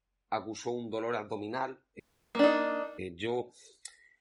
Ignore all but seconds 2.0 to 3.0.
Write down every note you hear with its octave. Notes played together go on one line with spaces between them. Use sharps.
A#3 D4 D#4